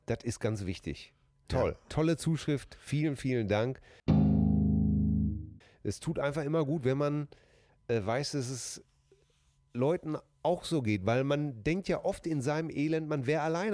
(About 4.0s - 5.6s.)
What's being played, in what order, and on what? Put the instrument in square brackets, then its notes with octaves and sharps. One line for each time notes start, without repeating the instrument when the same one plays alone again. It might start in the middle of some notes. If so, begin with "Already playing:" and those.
[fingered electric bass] D#2 G#2 C3